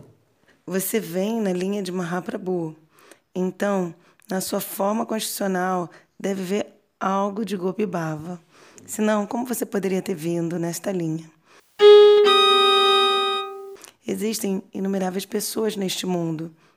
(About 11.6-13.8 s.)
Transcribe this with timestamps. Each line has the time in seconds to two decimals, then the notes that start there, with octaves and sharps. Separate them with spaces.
11.80 G#4
12.26 G4 D#6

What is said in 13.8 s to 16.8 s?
Existem inumeráveis pessoas neste mundo